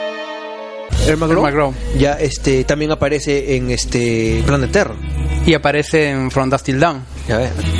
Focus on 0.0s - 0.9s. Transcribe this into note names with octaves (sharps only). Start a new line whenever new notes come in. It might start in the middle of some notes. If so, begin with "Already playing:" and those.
Already playing: A3 D#4 A4 D#5
C#5